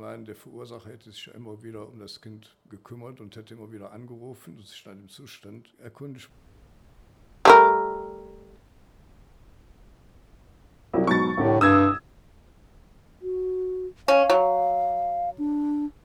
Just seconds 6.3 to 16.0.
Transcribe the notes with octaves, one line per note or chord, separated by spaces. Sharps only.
G3 A3 A#4
C2 F#3 E4
G#2 B2 F#3 C#6 A6
C2 A2 D3 G4
G2 D#6 E6 G#6
F#4
C#4 F5
F#3
D4